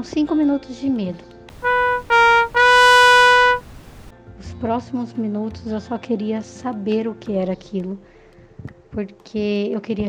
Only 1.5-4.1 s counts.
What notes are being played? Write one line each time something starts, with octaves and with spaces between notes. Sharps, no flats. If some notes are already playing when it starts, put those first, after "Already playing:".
B4
A#4
B4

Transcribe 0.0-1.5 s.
cinco minutos de medo.